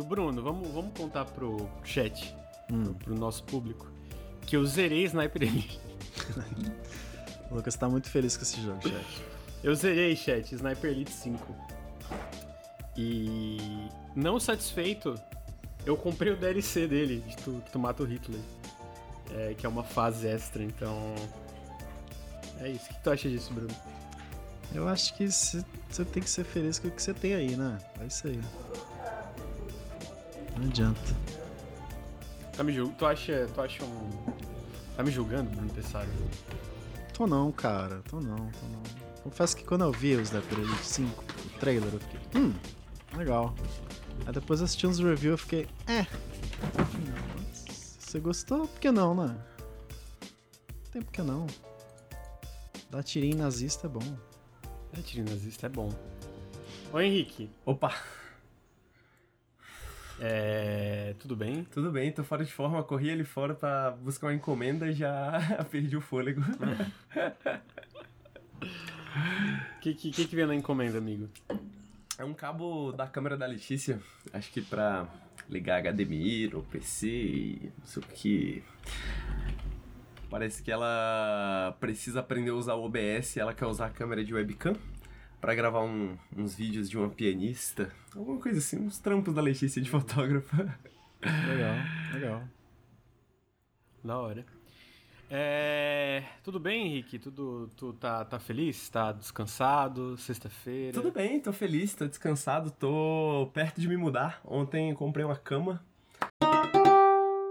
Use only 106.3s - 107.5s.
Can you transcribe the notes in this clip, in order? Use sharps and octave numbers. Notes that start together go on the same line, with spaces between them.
D#4
E5
E5
G4
G4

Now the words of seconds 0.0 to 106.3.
O Bruno, vamos, vamos contar pro chat, Hum, pro nosso público, que eu zerei Sniper Elite. o Lucas tá muito feliz com esse jogo, chat. Eu zerei, chat, Sniper Elite 5. E não satisfeito, eu comprei o DLC dele, de tu, que tu mata o Hitler. É, que é uma fase extra, então. É isso. O que tu acha disso, Bruno? Eu acho que você tem que ser feliz com o que você tem aí, né? É isso aí. Não adianta. Tá me julgando? Tu acha, tu acha um. Tá me julgando, Bruno Tessaro? Tô não, cara. Tô não, tô não. Confesso que quando eu vi os Elite 5, o trailer, eu fiquei, hum, legal. Aí depois assisti uns reviews eu fiquei, é. Você gostou? Por que não, né? Tem por que não. Dar tirinho nazista é bom. É, tiro nazista é bom. Ô Henrique, Opa, é. Tudo bem? tudo bem, tô fora de forma, corri ali fora pra buscar uma encomenda e já perdi o fôlego. O que, que, que que vem na encomenda, amigo? É um cabo da câmera da Letícia, acho que pra ligar HDMI ou PC e não sei o que. Parece que ela precisa aprender a usar o OBS, ela quer usar a câmera de webcam pra gravar um- uns vídeos de uma pianista, alguma coisa assim, uns trampos da Letícia de fotógrafa. Legal, legal. Da hora. É. Tudo bem, Henrique? Tudo. Tu tá, tá feliz? Tá descansado? Sexta-feira? Tudo bem, tô feliz, tô descansado, tô perto de me mudar. Ontem comprei uma cama